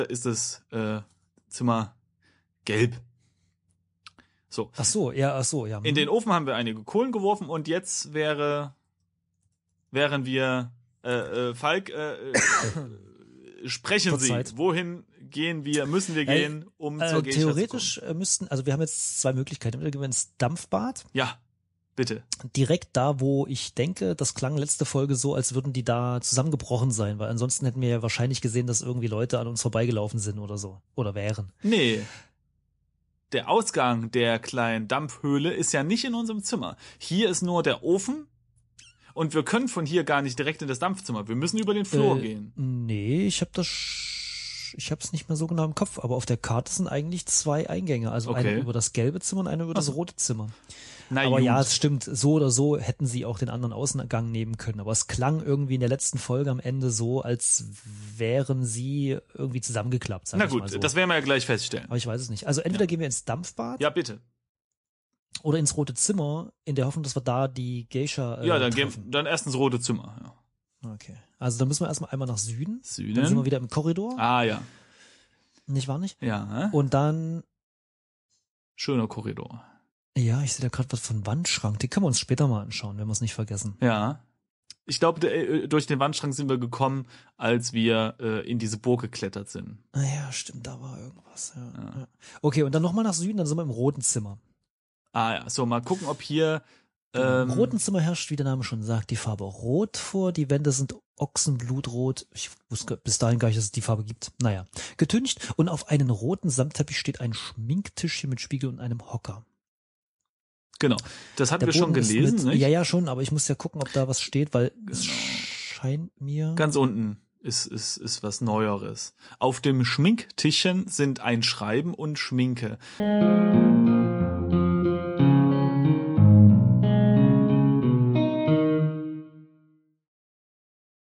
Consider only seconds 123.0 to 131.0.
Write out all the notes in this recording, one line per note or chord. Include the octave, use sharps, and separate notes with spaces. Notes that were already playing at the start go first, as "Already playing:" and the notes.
Already playing: G#3
F3
A#2
F3
F2
F3
F3
C#3
C#4
D#3
G#2
B1
G#3
C#3
C#3
B2
D#4
D#3